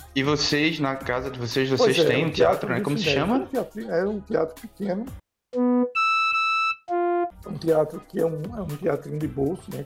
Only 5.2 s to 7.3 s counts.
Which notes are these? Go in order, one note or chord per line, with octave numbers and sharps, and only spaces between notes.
B3
E6
E6
F4